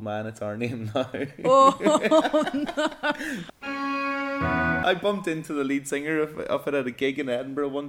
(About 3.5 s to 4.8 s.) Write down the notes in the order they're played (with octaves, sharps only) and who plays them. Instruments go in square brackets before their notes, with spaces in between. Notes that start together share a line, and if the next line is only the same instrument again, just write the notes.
[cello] C#4 [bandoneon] G#5 F6
[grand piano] E2 [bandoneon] B3 B4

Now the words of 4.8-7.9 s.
I bumped into the lead singer of, of it at a gig in Edinburgh one